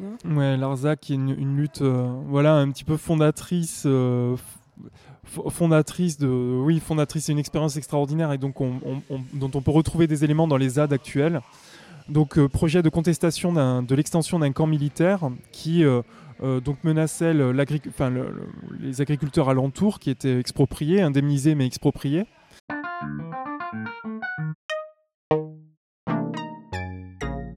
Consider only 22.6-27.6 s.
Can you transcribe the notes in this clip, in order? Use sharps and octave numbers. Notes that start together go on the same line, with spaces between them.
D4
F4
D2
E3
C4
D4
F4
A2
A#4
A3
F#5
D#3
D#5
D#3
C3 E3 A3 A#3 D4 A#4
D#4 A#5
F#2 G#5 A6 D7
A#1 C#3 G#4 F5 A#6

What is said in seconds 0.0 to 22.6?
hein. Ouais, Larzac est une, une lutte, euh, voilà, un petit peu fondatrice, euh, fondatrice de, oui, fondatrice, c'est une expérience extraordinaire et donc on- on- on- dont on peut retrouver des éléments dans les ZAD actuels. Donc euh, projet de contestation de l'extension d'un camp militaire qui euh, euh, donc menaçait les agriculteurs alentours qui étaient expropriés, indemnisés mais expropriés.